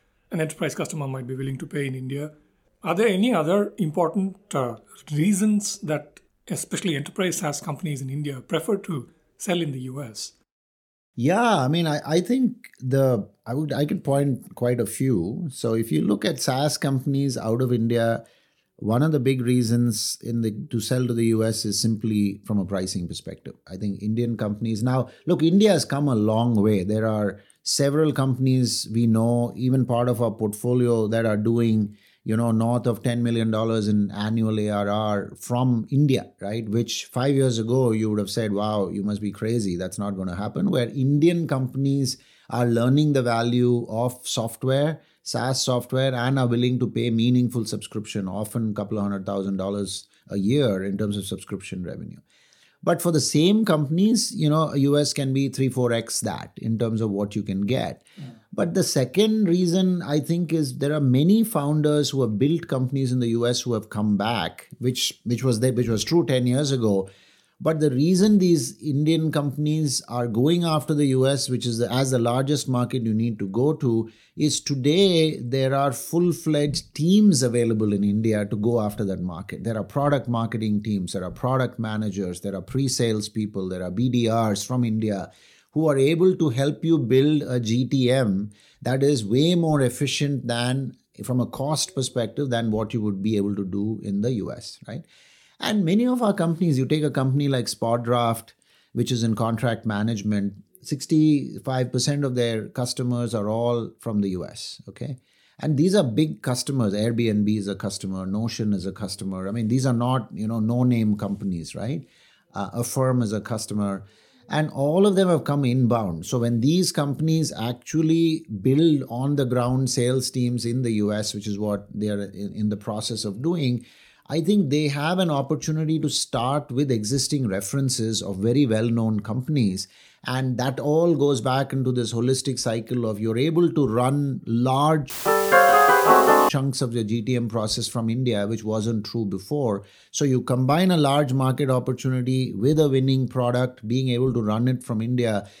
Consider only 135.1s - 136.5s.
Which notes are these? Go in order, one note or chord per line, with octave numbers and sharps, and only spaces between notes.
G3 A4
C5 C#5 F5
G#4 F5 F#5
G4 B4 C#5
G#3 A3 C4 F#4
G#3 D4 A4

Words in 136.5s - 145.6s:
chunks of the GTM process from India, which wasn't true before. So you combine a large market opportunity with a winning product, being able to run it from India.